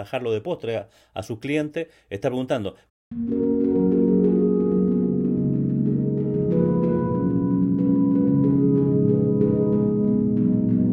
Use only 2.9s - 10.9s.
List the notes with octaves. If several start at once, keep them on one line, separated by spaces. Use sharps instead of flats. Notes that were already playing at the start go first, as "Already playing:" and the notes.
A#3
C#4 F#4 A#4
A#3
C#4 F#4 A#4
F#3
A#3 F4 G#4
F#3
A#3 F4 G#4
F#3
B3 F4
F#3
B3 F4
C#3
G#3 D#4
C#3
G#3 D#4
A#3
D#4 G#4
A#3
D#4 G#4
F3
A#3 F4 B4
F3
A#3 F4 B4
B2
F#3 C#4
B2
F#3 C#4
G#3
C#4 F4 B4
G#3
C#4 F4 B4
C#3
F3 G#3 D#4 G#4
C#3
F3 G#3 D#4 G#4
A#2
G#3 D#4 G#4 B4
A#2
G#3 D#4 G#4 B4
B2
G#3 B3
B2
G#3 B3
A#2
F#3 B3 D#4
A#2
F#3 B3 D#4